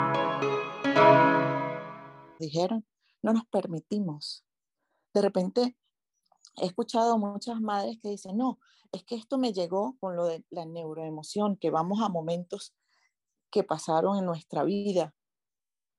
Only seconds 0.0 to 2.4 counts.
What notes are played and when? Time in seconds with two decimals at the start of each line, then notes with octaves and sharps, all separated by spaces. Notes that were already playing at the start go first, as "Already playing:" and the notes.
Already playing: C#3 E3 G#3
0.14 C#5
0.42 G#4
0.84 C#4
0.96 C#3 E3 G#3 E4